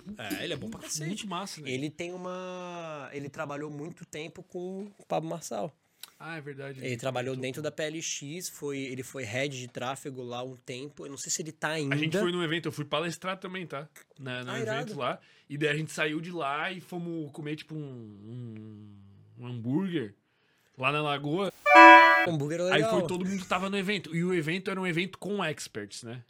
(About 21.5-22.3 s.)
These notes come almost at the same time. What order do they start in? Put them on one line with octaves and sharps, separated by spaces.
D5 F#5 E4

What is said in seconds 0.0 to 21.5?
É, ele é bom pra Muito massa, né? Ele tem uma. Ele trabalhou muito tempo com o Pablo Marçal. Ah, é verdade. Ele trabalhou dentro da PLX, foi, ele foi head de tráfego lá um tempo. Eu não sei se ele tá ainda. A gente foi num evento, eu fui palestrar também, tá? Na, no Ah, evento irado. lá. E daí a gente saiu de lá e fomos comer, tipo, um, um, um hambúrguer lá na lagoa.